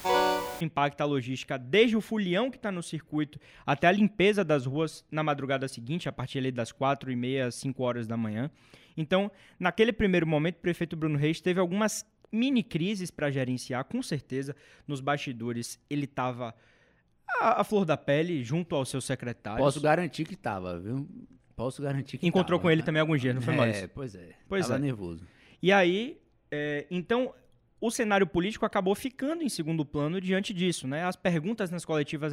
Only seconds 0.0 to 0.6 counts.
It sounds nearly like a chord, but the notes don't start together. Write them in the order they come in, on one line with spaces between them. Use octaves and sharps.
F#3 B4 D4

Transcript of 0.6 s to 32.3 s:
impacta a logística desde o folião que está no circuito até a limpeza das ruas na madrugada seguinte, a partir das quatro e meia, cinco horas da manhã. Então, naquele primeiro momento, o prefeito Bruno Reis teve algumas mini crises para gerenciar, com certeza. Nos bastidores ele estava a, flor da pele junto aos seus secretários. Posso garantir que tava, viu? Posso garantir que Encontrou tava. com ele também alguns dias, não foi, É, Maurício? pois é. Pois tava é. nervoso. E aí, é, então, o cenário político acabou ficando em segundo plano diante disso, né? As perguntas nas coletivas